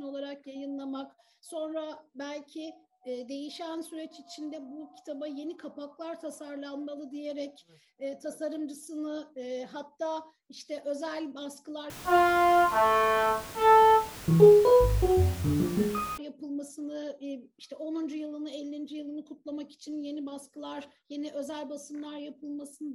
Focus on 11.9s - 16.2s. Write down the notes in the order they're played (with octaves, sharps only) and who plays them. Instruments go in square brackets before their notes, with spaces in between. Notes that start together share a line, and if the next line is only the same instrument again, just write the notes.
[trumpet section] F4
A3
A4
[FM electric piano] E3
G#4
B4
G#1
F#4
F2
D3
F3
G#3
D#6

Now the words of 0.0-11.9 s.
olarak yayınlamak, sonra belki e, değişen süreç içinde bu kitaba yeni kapaklar tasarlanmalı diyerek e, tasarımcısını e, hatta işte özel baskılar